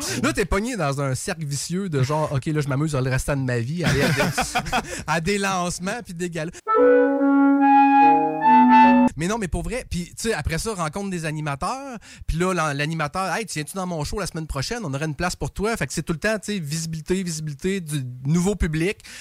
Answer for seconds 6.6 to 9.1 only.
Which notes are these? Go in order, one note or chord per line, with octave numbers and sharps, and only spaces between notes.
A4
C#4 B4
C#4
C#4 G#5
D#3
B3 A5
A5
F#3